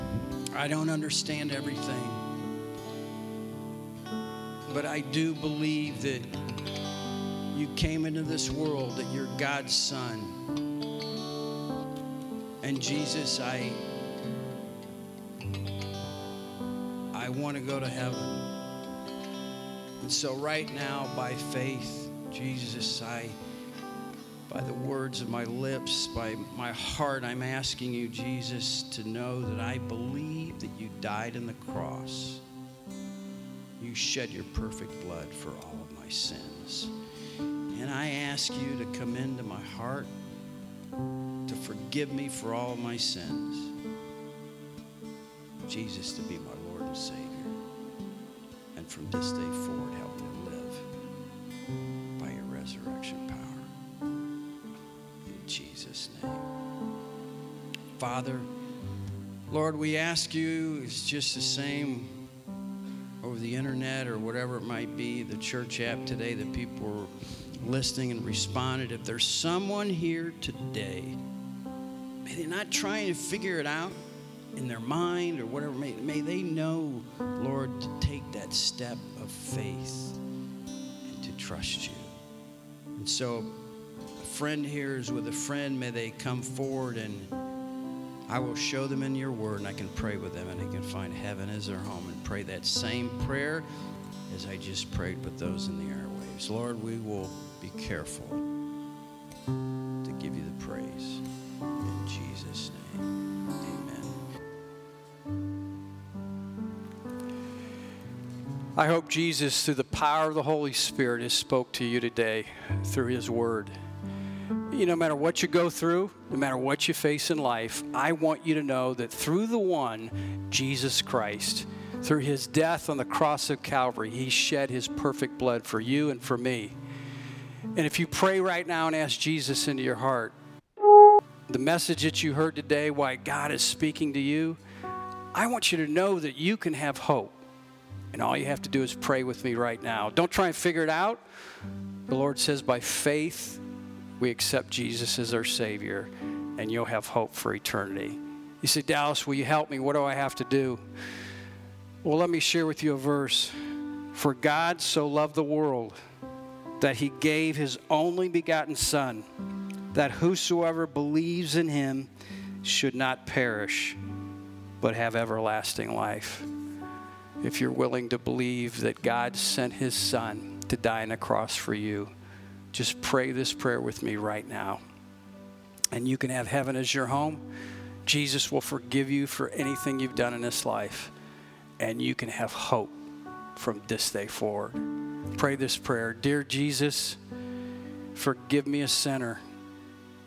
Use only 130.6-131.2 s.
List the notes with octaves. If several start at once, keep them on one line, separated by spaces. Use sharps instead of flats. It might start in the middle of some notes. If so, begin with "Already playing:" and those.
G#4